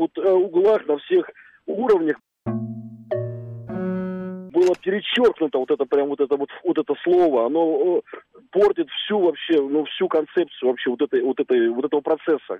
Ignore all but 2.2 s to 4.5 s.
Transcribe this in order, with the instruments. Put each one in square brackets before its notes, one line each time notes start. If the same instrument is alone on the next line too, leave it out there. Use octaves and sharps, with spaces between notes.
[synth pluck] A#2 A3 A#3
[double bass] A#2 [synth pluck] F#4 D5 D#5
[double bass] F#3 [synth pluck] A3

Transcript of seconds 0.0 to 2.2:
вот э, углах, на всех уровнях